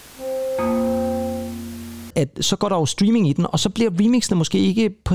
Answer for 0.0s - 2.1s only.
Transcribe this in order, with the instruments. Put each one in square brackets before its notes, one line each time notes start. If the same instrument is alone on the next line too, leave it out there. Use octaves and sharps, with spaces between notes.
[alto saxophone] C4
[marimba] F2 A#3 D#6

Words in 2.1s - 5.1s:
at så går der jo streaming i den, og så bliver remixene måske ikke på